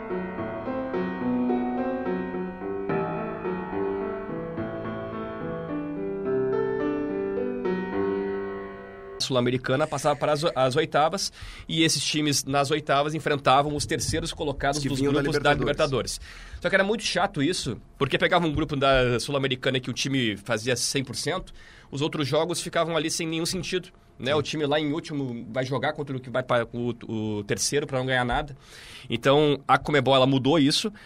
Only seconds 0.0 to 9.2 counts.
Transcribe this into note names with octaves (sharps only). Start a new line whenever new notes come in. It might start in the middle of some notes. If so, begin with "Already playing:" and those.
Already playing: B1 A3
F#3
A2
C4
F#3
B2
F#4
C4
F#3
F#3
G2
A1
A3
F#3
G2
A3
E3
A2
A2
A3
E3
D4
G3
C3
A4
D4
G3
B3
F#3
G2